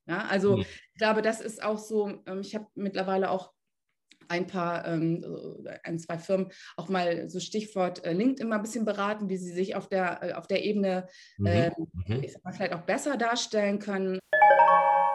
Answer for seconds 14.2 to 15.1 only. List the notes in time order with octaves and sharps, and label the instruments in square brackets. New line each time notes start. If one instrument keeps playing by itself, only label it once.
[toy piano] D#5
G#5
C#5
A#5
C#6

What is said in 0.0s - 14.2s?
Ja, also mhm. ich glaube, das ist auch so, ähm, ich habe mittlerweile auch ein paar, ähm, ein, zwei Firmen auch mal so Stichwort äh, LinkedIn mal ein bisschen beraten, wie sie sich auf der, äh, auf der Ebene mhm. äh, mhm. mal, vielleicht auch besser darstellen können.